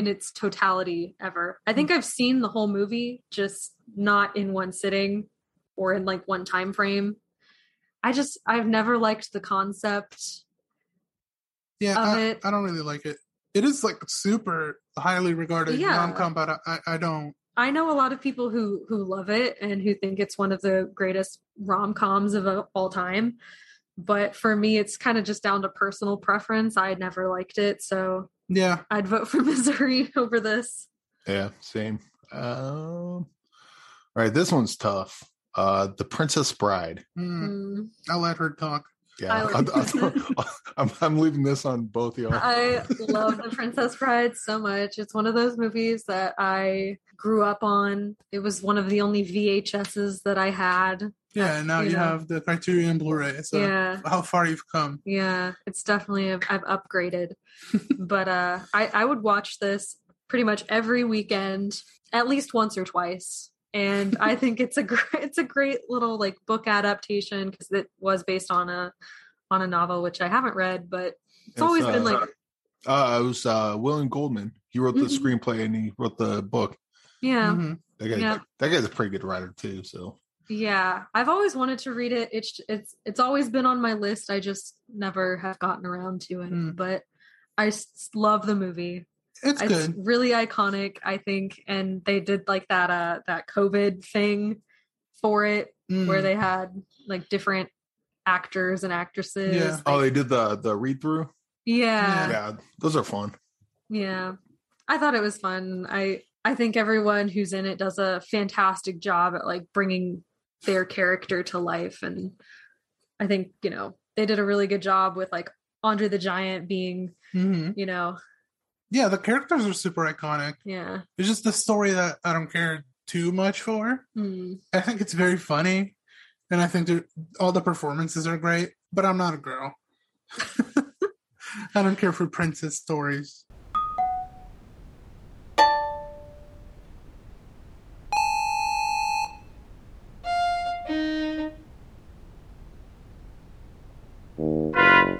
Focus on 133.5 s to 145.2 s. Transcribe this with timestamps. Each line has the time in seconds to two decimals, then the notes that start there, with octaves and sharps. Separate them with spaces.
133.75 D#6
133.98 F#5
135.58 D5 A5
138.12 G#5 A5
140.25 F5
140.86 D#4
144.38 D#2
144.76 F#1 F4 B4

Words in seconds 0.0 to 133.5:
in its totality ever. I think I've seen the whole movie, just not in one sitting or in like one time frame. I just I've never liked the concept. yeah, I. I don't really like it. It is like super highly regarded Yeah. rom com, but I, I don't. I know a lot of people who who love it and who think it's one of the greatest rom coms of all time. But for me, it's kind of just down to personal preference. I never liked it, so Yeah, I'd vote for Misery over this. Yeah, same. Um, all right, this one's tough. Uh, The Princess Bride. Mm. I'll let her talk. Yeah, I I like- am I'm leaving this on both y'all. I love The Princess Bride so much. It's one of those movies that I grew up on. It was one of the only VHSs that I had. Yeah, and now You you, know. have the Criterion Blu-ray. So Yeah. how far you've come. Yeah, it's definitely I've, I've upgraded. but uh I I would watch this pretty much every weekend, at least once or twice. And I think it's a great it's a great little like book adaptation because it was based on a on a novel which I haven't read, but it's, It's, always uh, been like Uh, it was uh, William Goldman. He wrote the Mhm. screenplay and he wrote the book. yeah. Mhm. That guy, Yeah. that guy's a pretty good writer too. So Yeah, I've always wanted to read it. It's it's it's always been on my list. I just never have gotten around to it. Hmm. But I s- love the movie. It's It's good. really iconic, I think. And they did like that uh that COVID thing for it Mm. where they had like different actors and actresses. Yeah. Oh, they did the the read through. yeah. Yeah, those are fun. Yeah. I thought it was fun. I I think everyone who's in it does a fantastic job at like bringing their character to life and I think, you know, they did a really good job with like Andre the Giant being, Mhm. you know, Yeah, the characters are super iconic. yeah. It's just the story that I don't care too much for. Mm. I think it's very funny, and I think all the performances are great. But I'm not a girl. I don't care for princess stories.